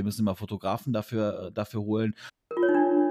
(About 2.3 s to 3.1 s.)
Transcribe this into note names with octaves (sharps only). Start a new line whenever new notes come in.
A#4
F4
C#5
D#4
D4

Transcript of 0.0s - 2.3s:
Wir müssen immer Fotografen dafür, äh, dafür holen.